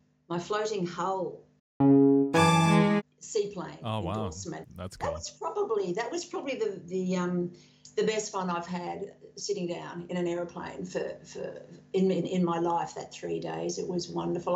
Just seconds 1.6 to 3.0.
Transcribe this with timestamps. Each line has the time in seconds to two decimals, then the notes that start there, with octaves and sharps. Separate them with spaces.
1.80 C#3
2.34 F#2 E3 G#5 A5 D6
2.67 G#3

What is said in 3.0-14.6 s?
seaplane oh, endorsement. Wow. That's cool. That was probably that was probably the the um, the best fun I've had sitting down in an aeroplane for, for in, in, in my life that three days. It was wonderful.